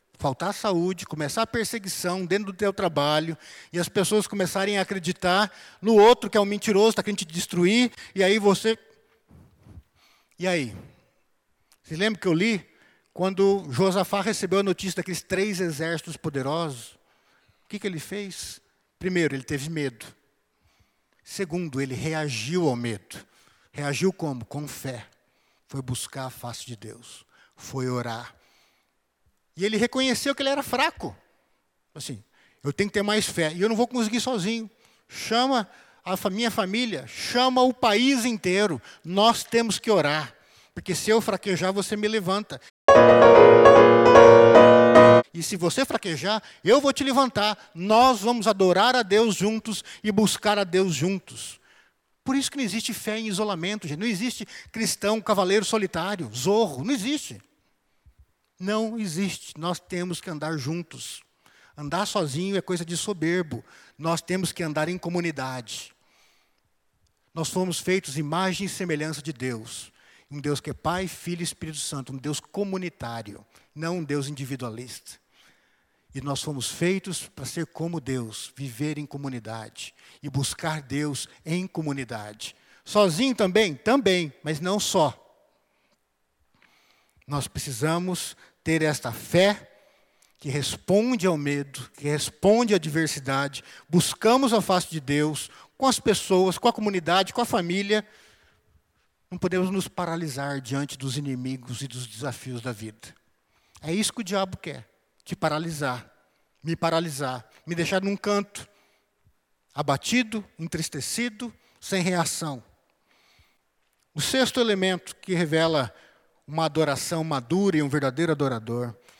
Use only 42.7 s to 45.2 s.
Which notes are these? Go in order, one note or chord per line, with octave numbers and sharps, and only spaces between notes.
C#5
A#2 B4 D#5
B4 D#5
A#4 C#5
A#2 G#4 B4
C#5
A#2 G#4 B4
B4
A#2 A#4 C#5
A#2 B4 D#5
A#2 B4 D#5